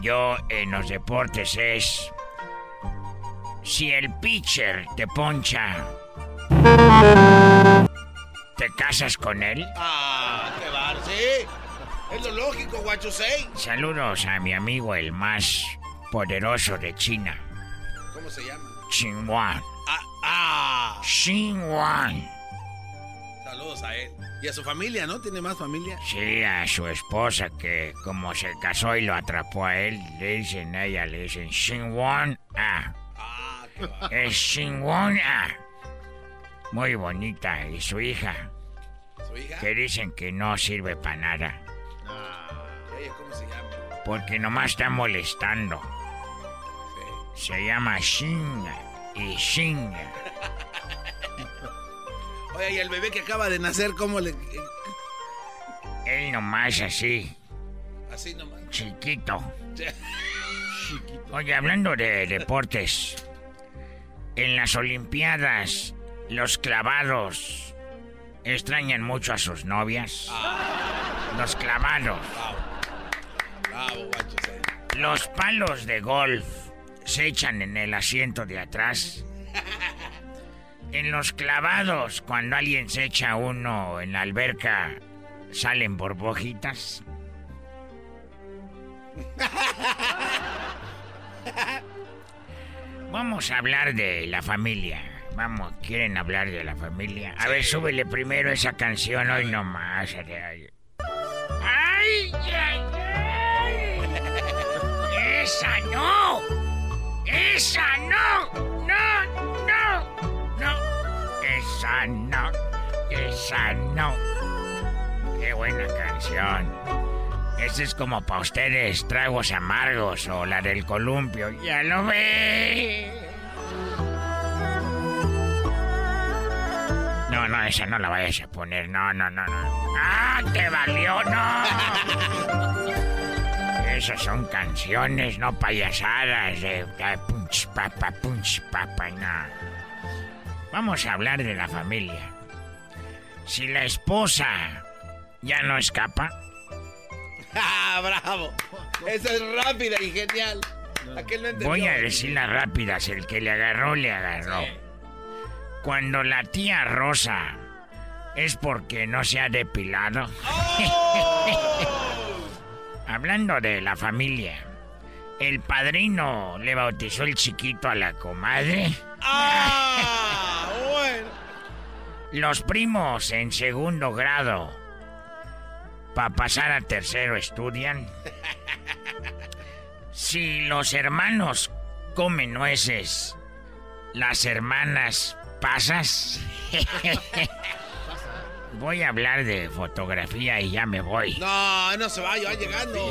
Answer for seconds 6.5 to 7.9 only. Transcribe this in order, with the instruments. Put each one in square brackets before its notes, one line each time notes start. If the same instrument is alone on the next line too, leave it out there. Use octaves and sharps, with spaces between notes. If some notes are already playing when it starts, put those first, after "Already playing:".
Already playing: [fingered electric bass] D2 C#3 E3
[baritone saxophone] A#3
A#3
A3
G#3
[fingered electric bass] A2 F3 G#3 [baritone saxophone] G3
[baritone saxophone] G3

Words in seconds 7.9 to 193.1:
¿te casas con él? Ah, qué bar, sí. Es lo lógico, Guachusei. Saludos a mi amigo el más poderoso de China, ¿Cómo se llama? Xinhuan. Ah, ah. Xinhuan. Saludos a él. Y a su familia, ¿no? ¿Tiene más familia? Sí, a su esposa que como se casó y lo atrapó a él, le dicen a ella, le dicen Xinhuan Ah. Es Xinhuan Ah. Muy bonita. Y su hija, ¿Su hija? que dicen que no sirve para nada. ¿Y ella cómo se llama? Porque nomás está molestando. Se llama Xinga y Xinga. Oye, y el bebé que acaba de nacer, ¿cómo le...? Él nomás así, Así nomás. chiquito. Oye, hablando de deportes, en las Olimpiadas, los clavados extrañan mucho a sus novias. Los clavados. Bravo, Guachusei. Los palos de golf se echan en el asiento de atrás. En los clavados, cuando alguien se echa uno en la alberca, salen burbujitas. Vamos a hablar de la familia. Vamos, ¿quieren hablar de la familia? A ver, súbele primero esa canción hoy nomás. ¡Ay, ay, ay! ¡Esa no! ¡Esa no! ¡No, no! ¡No! ¡Esa no! ¡Esa no! ¡Qué buena canción! Esta es como para ustedes, tragos amargos o la del columpio. ¡Ya lo ve! No, no, esa no la vayas a poner. No, no, no, no. ¡Ah, te valió! ¡No! Esas son canciones, no payasadas de punch papa, punch papa, no. Vamos a hablar de la familia. Si la esposa ya no escapa. ¡Ah, bravo! Esa es rápida y genial. Voy a decir las rápidas, el que le agarró, le agarró. Cuando la tía Rosa es porque no se ha depilado. ¡Oh! Hablando de la familia, el padrino le bautizó el chiquito a la comadre. ¡Ah! bueno. Los primos en segundo grado, para pasar a tercero, estudian. Si los hermanos comen nueces, las hermanas pasas. voy a hablar de fotografía y ya me voy. No, no se vaya, va llegando.